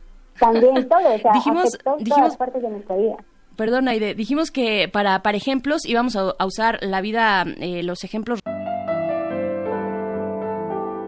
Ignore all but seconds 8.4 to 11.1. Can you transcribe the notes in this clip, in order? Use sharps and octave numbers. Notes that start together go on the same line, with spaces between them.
G2 E5
F5
E3 E5
D5
G2 C5
A4
G3 B4
G2 A4
A4
E3
G4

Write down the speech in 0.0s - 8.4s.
También todo, o sea, dijimos, dijimos, partes de nuestra vida. Perdón, Aide, dijimos que para, para ejemplos íbamos a, usar la vida, eh, los ejemplos